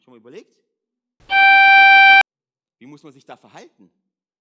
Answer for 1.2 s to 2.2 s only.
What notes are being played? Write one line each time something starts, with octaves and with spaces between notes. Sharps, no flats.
G5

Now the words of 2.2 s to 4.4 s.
Wie muss man sich da verhalten?